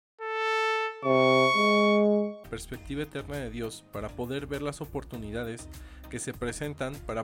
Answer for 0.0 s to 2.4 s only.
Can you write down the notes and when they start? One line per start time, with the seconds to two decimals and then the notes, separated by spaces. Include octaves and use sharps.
0.21 A4
1.05 C3 C#6
1.55 G#3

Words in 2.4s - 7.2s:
perspectiva eterna de Dios para poder ver las oportunidades que se presentan para